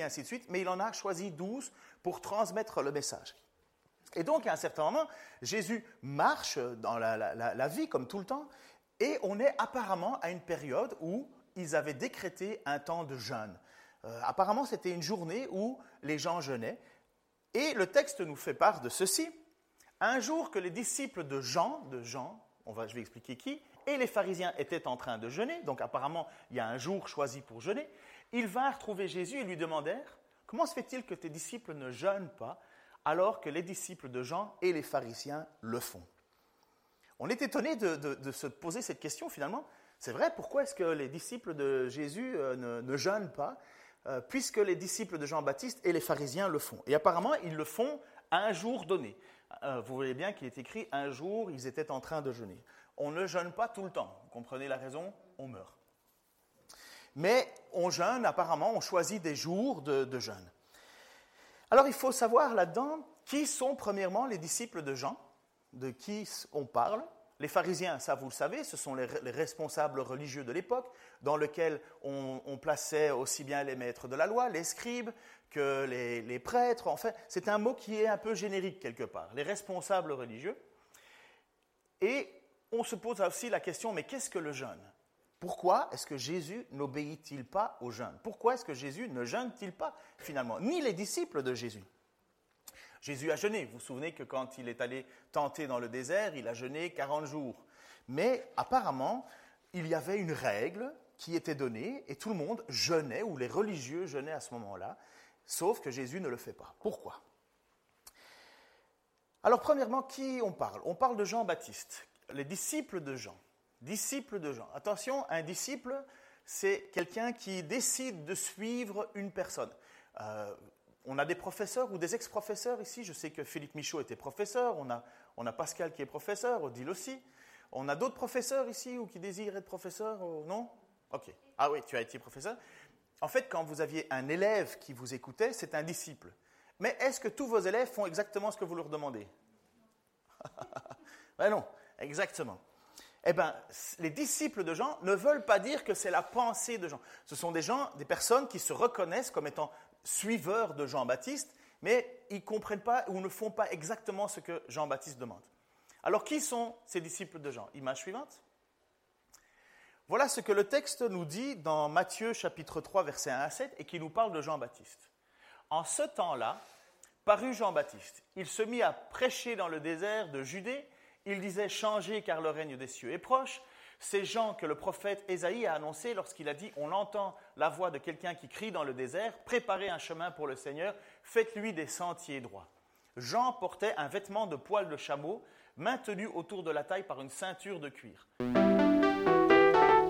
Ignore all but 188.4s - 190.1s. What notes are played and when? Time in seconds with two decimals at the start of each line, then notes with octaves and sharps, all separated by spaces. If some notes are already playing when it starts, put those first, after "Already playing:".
Already playing: B2
188.55 G3 E4
188.79 D4
189.03 G4
189.26 E3 F#4
189.50 E3 G4
189.74 F#4 A4
189.82 G4
189.89 A4